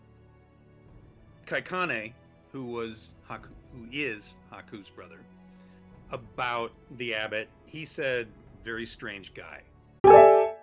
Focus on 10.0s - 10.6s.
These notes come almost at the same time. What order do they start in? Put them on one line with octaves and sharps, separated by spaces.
G4 G#5 A4 D5 E5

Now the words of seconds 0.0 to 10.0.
Kaikane, who was Haaku, who is Haaku's brother, about the abbot, he said, "Very strange guy.